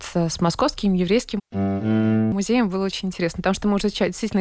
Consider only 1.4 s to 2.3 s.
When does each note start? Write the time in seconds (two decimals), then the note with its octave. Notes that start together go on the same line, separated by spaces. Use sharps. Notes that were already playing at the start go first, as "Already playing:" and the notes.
1.54 G2
1.83 A2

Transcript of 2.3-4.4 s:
музеем было очень интересно, потому что мы уже действительно